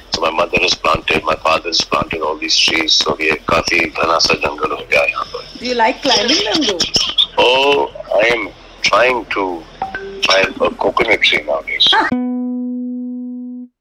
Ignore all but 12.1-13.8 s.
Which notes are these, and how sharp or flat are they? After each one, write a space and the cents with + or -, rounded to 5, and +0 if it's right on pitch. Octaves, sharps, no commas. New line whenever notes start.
B3 +5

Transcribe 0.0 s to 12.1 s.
So my mother has planted, my father has planted all these trees. So ये काफ़ी घना सा जंगल हो गया यहाँ पर Do you like climbing them though? Oh, I am trying to plant